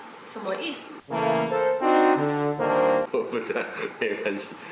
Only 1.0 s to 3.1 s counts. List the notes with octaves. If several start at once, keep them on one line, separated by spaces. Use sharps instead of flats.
C#3 E3 A3 A#3
A4 A#4 C5
C4 D4 D#4 F#4
D3
A#2 D#3 G3 A#3 D4 C5